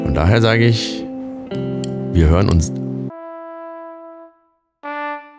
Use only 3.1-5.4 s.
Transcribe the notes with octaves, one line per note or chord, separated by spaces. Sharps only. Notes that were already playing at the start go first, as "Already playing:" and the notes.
Already playing: E4
D4